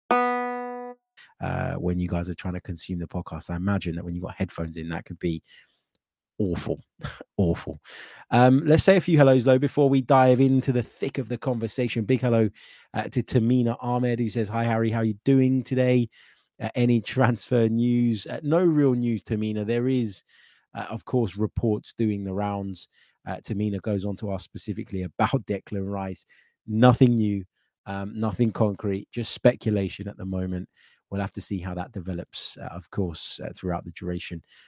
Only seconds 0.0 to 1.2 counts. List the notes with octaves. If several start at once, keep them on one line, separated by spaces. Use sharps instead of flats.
B3